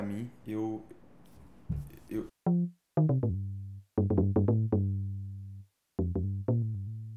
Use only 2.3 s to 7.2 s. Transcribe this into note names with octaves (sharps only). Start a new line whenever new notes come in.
F3
D#3
C3
A2
F2
G2
G2
G2
F2
G2
G2
A2
G2
F2
F2
G2
A#2
A2
G2
A2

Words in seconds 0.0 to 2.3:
mim, eu. Eu,